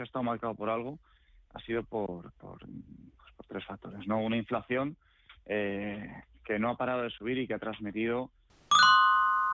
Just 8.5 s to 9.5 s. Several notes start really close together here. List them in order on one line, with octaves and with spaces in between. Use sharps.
D6 D#6 F#6 C6